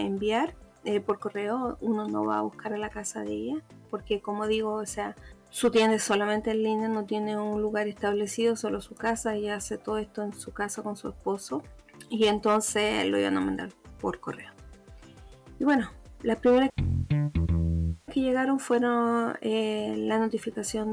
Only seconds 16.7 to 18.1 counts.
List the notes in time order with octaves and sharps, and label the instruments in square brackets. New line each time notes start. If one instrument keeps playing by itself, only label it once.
[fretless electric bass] F1
D3
E2
E2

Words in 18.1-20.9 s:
que llegaron fueron eh, la notificación